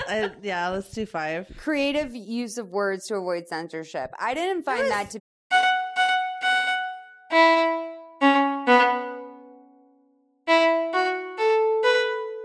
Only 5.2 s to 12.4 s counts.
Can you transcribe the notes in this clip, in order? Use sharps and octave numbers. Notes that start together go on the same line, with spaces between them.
F#5
F#5
F#5
E4
C#4
B3
E4
F#4
A4
B4